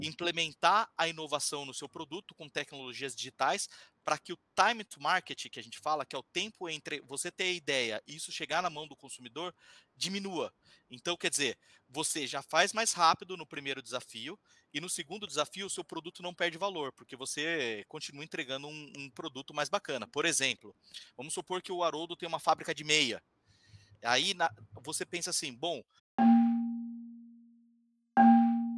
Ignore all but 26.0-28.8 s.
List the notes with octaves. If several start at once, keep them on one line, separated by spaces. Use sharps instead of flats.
A#3
A#3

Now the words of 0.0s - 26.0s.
implementar a inovação no seu produto com tecnologias digitais para que o time to market, que a gente fala, que é o tempo entre você ter a ideia e isso chegar na mão do consumidor, diminua. Então, quer dizer, você já faz mais rápido no primeiro desafio e no segundo desafio o seu produto não perde valor, porque você continua entregando um, um produto mais bacana. Por exemplo, vamos supor que o Haroldo tem uma fábrica de meia. Aí na, você pensa assim, bom,